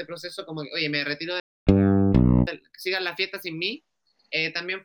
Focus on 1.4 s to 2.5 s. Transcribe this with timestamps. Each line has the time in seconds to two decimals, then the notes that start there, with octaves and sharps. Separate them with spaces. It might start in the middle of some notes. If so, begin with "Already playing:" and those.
1.69 G2
2.14 B1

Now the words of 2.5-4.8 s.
que sigan la fiesta sin mí, también